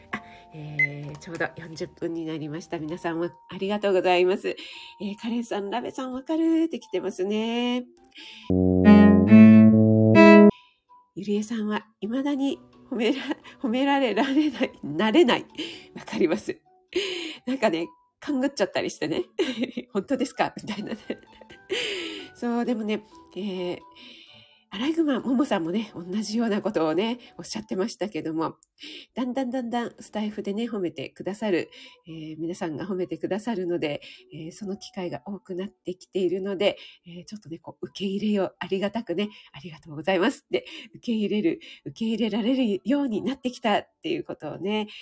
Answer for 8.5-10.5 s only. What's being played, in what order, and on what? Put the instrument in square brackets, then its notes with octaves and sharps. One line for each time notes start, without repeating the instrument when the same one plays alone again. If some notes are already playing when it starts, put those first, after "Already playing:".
Already playing: [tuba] F#2
[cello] G#3
[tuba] A2 [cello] A3
[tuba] A2
[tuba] G#3 [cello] E4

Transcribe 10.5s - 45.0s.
ゆりえさんは未だに褒めら、褒められられない、なれない。わかります。なんかね、勘ぐっちゃったりしてね。本当ですか？みたいなね。そう、でもね、えー、アライグマ、ももさんもね、同じようなことをね、おっしゃってましたけども、だんだんだんだんスタイフでね、褒めてくださる、えー、皆さんが褒めてくださるので、えー、その機会が多くなってきているので、えー、ちょっとね、こう、受け入れよう、ありがたくね、ありがとうございますで、受け入れる、受け入れられるようになってきたっていうことをね、